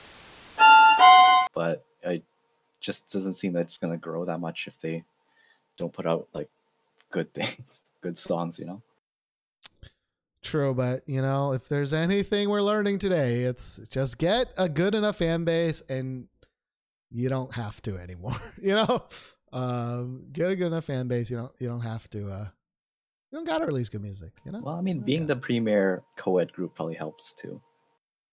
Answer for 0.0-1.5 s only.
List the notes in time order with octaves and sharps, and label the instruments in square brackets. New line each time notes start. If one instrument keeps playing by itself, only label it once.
[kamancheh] A5 F6
F#5 C6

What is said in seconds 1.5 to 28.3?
But it just doesn't seem that it's going to grow that much if they don't put out like good things, good songs. You know. True, but you know, if there's anything we're learning today, it's just get a good enough fan base and you don't have to anymore. you know? Um get a good enough fan base, you don't you don't have to uh you don't gotta release good music, you know? Well, I mean, being the premier co-ed group probably helps too.